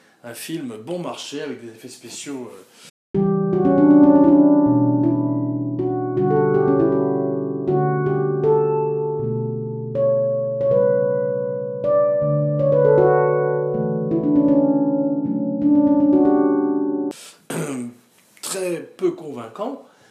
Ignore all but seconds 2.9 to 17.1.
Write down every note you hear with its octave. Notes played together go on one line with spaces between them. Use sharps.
C#3 E3 G3 G4
F#4
C#4
D4
D4
C#4
C#4
E4
D4
B2 A3
E4
F#4
D3 G3 F#4
A4
G4
G4
C#4
E4
F#4
D3 A3 F#4
G4
A4
B2 A3
C#5
C#5
C#3 G3 B4
D5
D3 A3
C#5
B4
A4
F#4
C#3 E3 A3
E4
D4
C#4
C#4
C#3 F#3 A3
D4
C#4
C#4
D4
F#4
G4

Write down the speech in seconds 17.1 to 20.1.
euh, très peu convaincants,